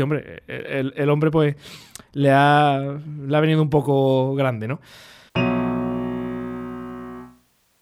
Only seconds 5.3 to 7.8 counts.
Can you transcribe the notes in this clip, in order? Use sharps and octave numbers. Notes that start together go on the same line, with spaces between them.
B1 F3 F#3 E5 D#7 F7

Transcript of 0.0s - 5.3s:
hombre, el, el hombre pues le ha, le ha venido un poco grande, ¿no?